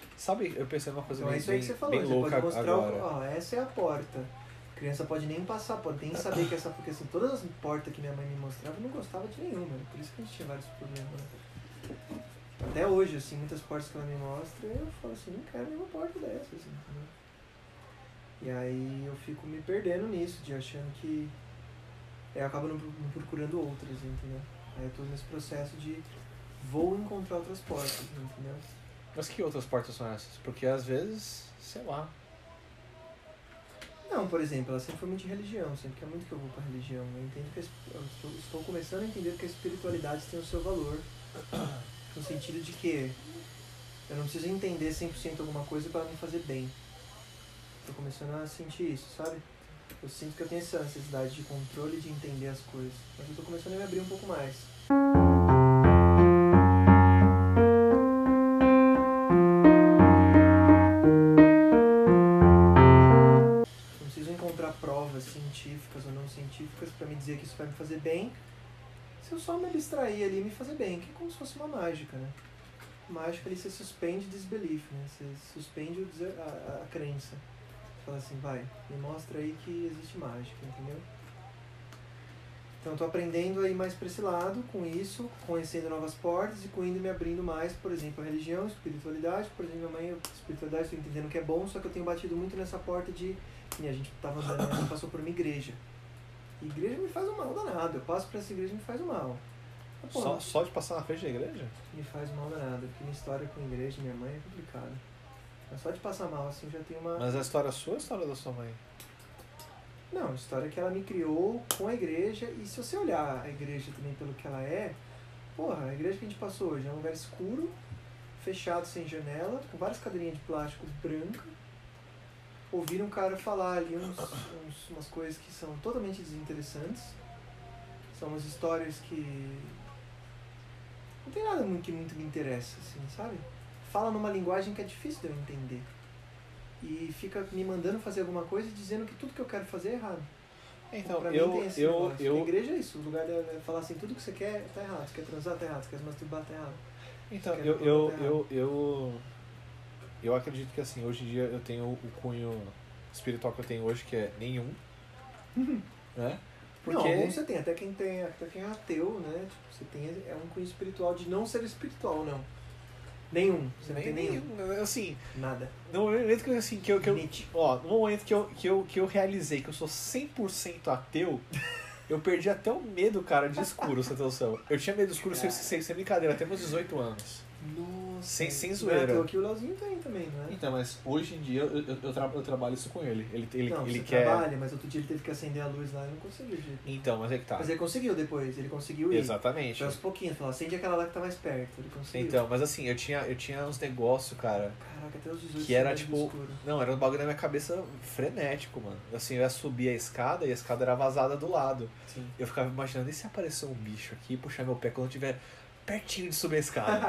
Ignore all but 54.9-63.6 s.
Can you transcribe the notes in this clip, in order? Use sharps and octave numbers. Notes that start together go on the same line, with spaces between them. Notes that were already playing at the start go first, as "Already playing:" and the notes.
Already playing: C#4
F2
C3
F2
F3
F#2
F#2
F#2
A#3
C4
C4
C4
C4
F3
D#4
F#2
D#4
D#4
D#3
D#4
A#3
F3
F2
C3
A#3